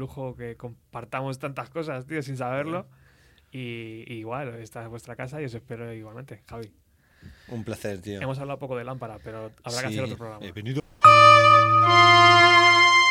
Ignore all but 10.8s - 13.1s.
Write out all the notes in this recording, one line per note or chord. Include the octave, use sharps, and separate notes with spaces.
A2 D5 D#6
F4 C6